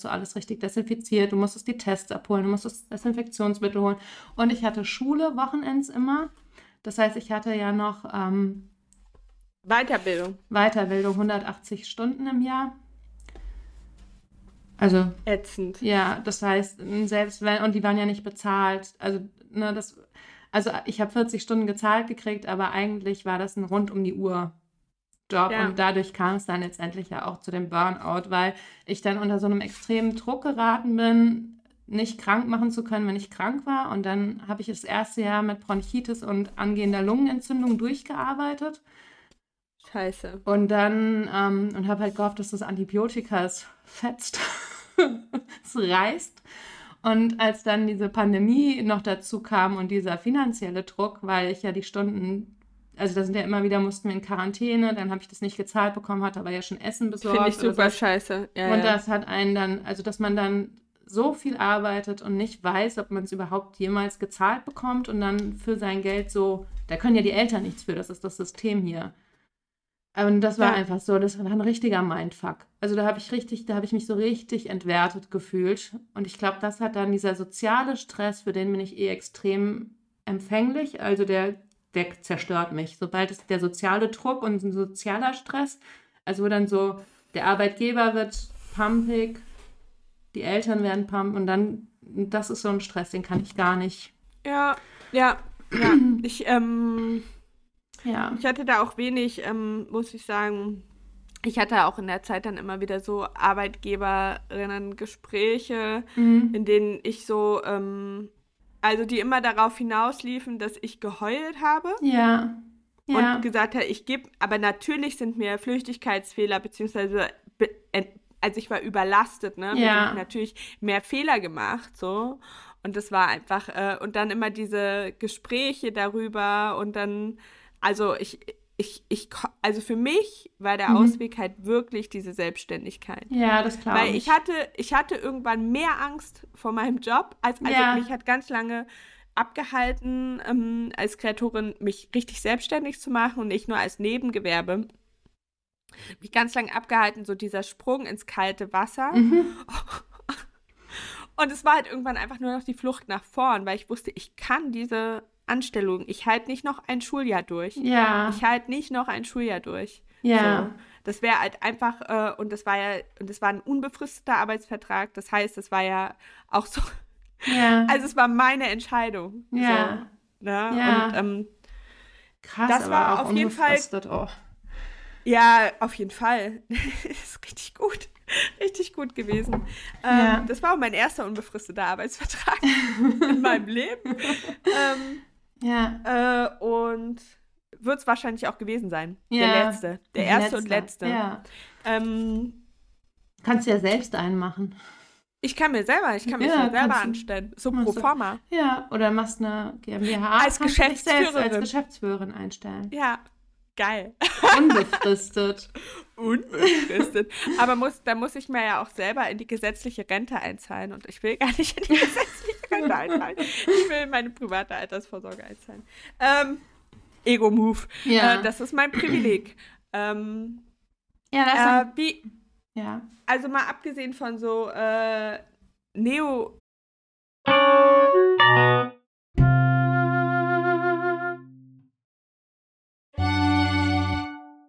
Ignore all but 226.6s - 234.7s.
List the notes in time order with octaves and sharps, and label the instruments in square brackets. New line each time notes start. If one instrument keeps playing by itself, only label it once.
[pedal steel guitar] C#4 D4 D5 [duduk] C#5
[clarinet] F#4
[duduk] B2 [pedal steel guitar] D5 [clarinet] A#5
[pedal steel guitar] B3
[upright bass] C3 [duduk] F4
[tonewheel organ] F#2 [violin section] D4 F#5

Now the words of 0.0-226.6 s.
du alles richtig desinfiziert, du musstest die Tests abholen, du musstest Desinfektionsmittel holen. Und ich hatte Schule Wochenends immer, das heißt, ich hatte ja noch ähm, Weiterbildung. Weiterbildung, 180 Stunden im Jahr also. Ätzend. Ja, das heißt, selbst wenn, und die waren ja nicht bezahlt. Also, ne, das, also ich habe 40 Stunden gezahlt gekriegt, aber eigentlich war das ein rund um die Uhr Job ja. und dadurch kam es dann letztendlich ja auch zu dem Burnout, weil ich dann unter so einem extremen Druck geraten bin, nicht krank machen zu können, wenn ich krank war. Und dann habe ich das erste Jahr mit Bronchitis und angehender Lungenentzündung durchgearbeitet. Scheiße. Und dann, ähm, und habe halt gehofft, dass das Antibiotika es fetzt. es reißt. Und als dann diese Pandemie noch dazu kam und dieser finanzielle Druck, weil ich ja die Stunden, also da sind ja immer wieder, mussten wir in Quarantäne, dann habe ich das nicht gezahlt bekommen, hatte aber ja schon Essen besorgt. Finde ich super scheiße. Ja, und ja. das hat einen dann, also dass man dann so viel arbeitet und nicht weiß, ob man es überhaupt jemals gezahlt bekommt und dann für sein Geld so, da können ja die Eltern nichts für, das ist das System hier. Und das war ja. einfach so, das war ein richtiger Mindfuck. Also da habe ich richtig, da habe ich mich so richtig entwertet gefühlt. Und ich glaube, das hat dann dieser soziale Stress, für den bin ich eh extrem empfänglich. Also der, der zerstört mich. Sobald es der soziale Druck und ein sozialer Stress, also wo dann so, der Arbeitgeber wird pumpig, die Eltern werden pump und dann, das ist so ein Stress, den kann ich gar nicht. Ja, ja, ja. Ich, ähm, ja. Ich hatte da auch wenig, ähm, muss ich sagen. Ich hatte auch in der Zeit dann immer wieder so Arbeitgeberinnen-Gespräche, mhm. in denen ich so, ähm, also die immer darauf hinausliefen, dass ich geheult habe. Ja. ja. Und gesagt habe, ich gebe, aber natürlich sind mir Flüchtigkeitsfehler, beziehungsweise, also ich war überlastet, ne? Ja. natürlich mehr Fehler gemacht, so. Und das war einfach, äh, und dann immer diese Gespräche darüber und dann also ich, ich, ich, also für mich war der mhm. Ausweg halt wirklich diese Selbstständigkeit. Ja, das glaube ich. Weil ich hatte, ich hatte irgendwann mehr Angst vor meinem Job, als also ja. mich hat ganz lange abgehalten, ähm, als Kreatorin mich richtig selbstständig zu machen und nicht nur als Nebengewerbe. Mich ganz lange abgehalten, so dieser Sprung ins kalte Wasser. Mhm. Und es war halt irgendwann einfach nur noch die Flucht nach vorn, weil ich wusste, ich kann diese Anstellung. Ich halte nicht noch ein Schuljahr durch. Ja. Ich halte nicht noch ein Schuljahr durch. Ja. So. Das wäre halt einfach, äh, und das war ja, und das war ein unbefristeter Arbeitsvertrag. Das heißt, es war ja auch so. Ja. Also es war meine Entscheidung. Ja. So, ne? Ja. Und ähm, Krass, das war auf jeden Fall. Oh. Ja, auf jeden Fall. das ist richtig gut. Richtig gut gewesen. Ähm, ja. Das war auch mein erster unbefristeter Arbeitsvertrag in meinem Leben. Ähm, ja. Äh, und wird es wahrscheinlich auch gewesen sein. Ja. Der letzte. Der erste Letzter. und letzte. Ja. Ähm, Kannst du ja selbst einen machen. Ich kann mir selber, ich kann mich ja, selber anstellen. So pro forma. Ja, oder machst eine GmbH. Als Geschäftsführerin. als Geschäftsführerin einstellen. Ja, geil. Unbefristet. Unbefristet. Aber muss, da muss ich mir ja auch selber in die gesetzliche Rente einzahlen und ich will gar nicht in die gesetzliche Rente einzahlen. Ich will meine private Altersvorsorge einzahlen. Ähm, Ego-Move. Ja. Äh, das ist mein Privileg. Ähm, ja, das äh, wie, ja. Also mal abgesehen von so äh, neo,